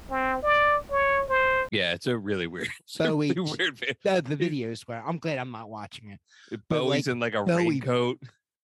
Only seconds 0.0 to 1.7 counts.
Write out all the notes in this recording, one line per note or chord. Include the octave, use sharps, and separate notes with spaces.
C4
D5
C#5
C5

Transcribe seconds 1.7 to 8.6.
Yeah it's a really weird So we, really weird video. the, the videos where I'm glad I'm not watching it. Bowie's like, in like a Bowie- raincoat